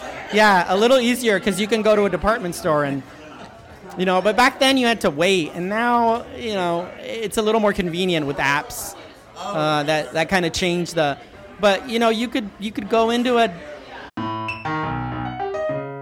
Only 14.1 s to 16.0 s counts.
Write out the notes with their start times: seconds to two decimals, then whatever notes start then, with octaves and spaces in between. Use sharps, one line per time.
14.17 A2
14.48 E7
14.65 D#3
14.83 B1
15.11 B1
15.25 F#5
15.40 G4
15.54 D#5
15.69 C#3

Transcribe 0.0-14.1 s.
yeah, a little easier because you can go to a department store and, you know, but back then you had to wait, and now you know it's a little more convenient with apps. Uh, that that kind of changed the, but you know you could you could go into a